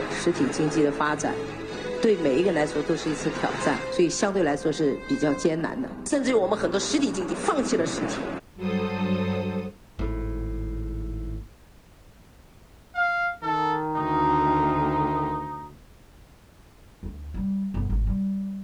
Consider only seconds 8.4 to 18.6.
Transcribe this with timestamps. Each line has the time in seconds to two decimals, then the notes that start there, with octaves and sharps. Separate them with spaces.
8.55 G2 F#3 A4 C5 D#6
9.99 G#1 A2
12.95 F5
13.42 D#3 A4
13.96 D2 D#4
17.03 D2
17.34 G3
17.74 G1
17.90 G#1
18.07 G3